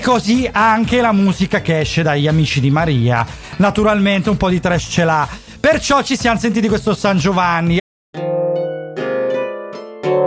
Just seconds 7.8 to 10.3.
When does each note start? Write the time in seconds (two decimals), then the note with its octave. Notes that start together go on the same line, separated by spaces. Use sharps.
8.14 D#3 F3
8.56 F#5
8.97 C3 G#3 A#3 F4
9.30 B4 D5
9.73 A3 C6
10.03 D3 F#3 C5 C#5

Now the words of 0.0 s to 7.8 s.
così anche la musica che esce dagli amici di Maria. Naturalmente un po' di trash ce l'ha. Perciò ci siamo sentiti questo San Giovanni.